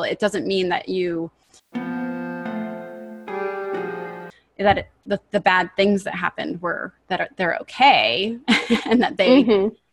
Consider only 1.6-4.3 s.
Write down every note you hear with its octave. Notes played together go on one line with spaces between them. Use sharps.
F3 B3
A3 C5 F#5
G3 G#4
F3 F#4 G#4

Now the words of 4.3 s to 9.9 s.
that it, the, the bad things that happened were that are, they're okay and that they mm-hmm.